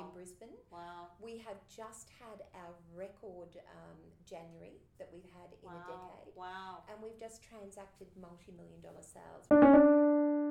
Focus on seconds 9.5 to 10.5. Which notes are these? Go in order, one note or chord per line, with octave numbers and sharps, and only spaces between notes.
D4
C#4
D4